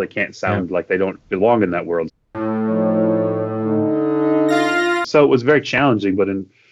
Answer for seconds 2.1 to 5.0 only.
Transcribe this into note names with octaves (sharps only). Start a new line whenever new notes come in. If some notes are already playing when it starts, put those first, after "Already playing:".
A2
F3 D#4 C#5
D3 D#4
F4 F5 A#6